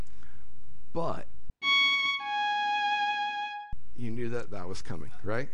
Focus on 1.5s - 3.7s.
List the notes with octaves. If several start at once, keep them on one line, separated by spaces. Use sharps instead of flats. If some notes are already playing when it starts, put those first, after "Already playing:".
C#6
G#5